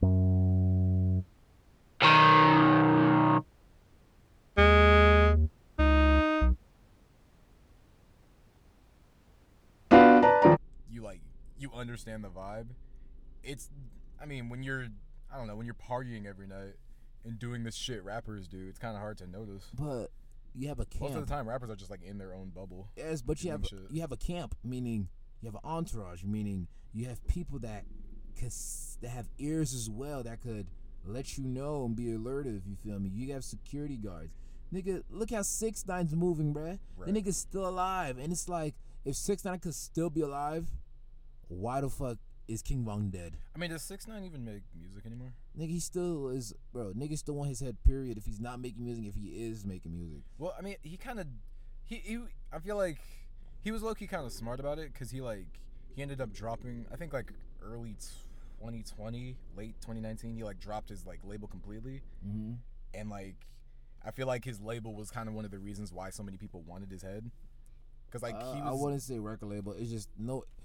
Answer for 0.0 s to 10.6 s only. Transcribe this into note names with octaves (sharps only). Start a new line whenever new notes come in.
F#2
B1 D#3
D#2 G#3
C#2 D#4
B1
B3 D4 F4 F#4 B4 F5
B4 D5 A5 A#5
D#1 F3 D5 A#5